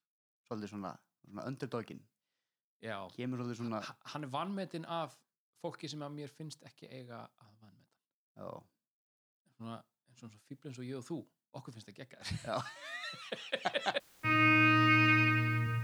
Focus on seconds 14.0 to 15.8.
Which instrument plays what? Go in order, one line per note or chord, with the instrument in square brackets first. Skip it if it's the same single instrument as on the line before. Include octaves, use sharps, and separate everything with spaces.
[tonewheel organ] A#2 [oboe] D#4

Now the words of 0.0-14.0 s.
svolítið svona, svona underdogin já, svona hann er vannmetinn af fólki sem að mér finnst ekki eiga að vannmeta já, svona, eins og fíbl eins og ég og þú. Okkur finnst geggar já,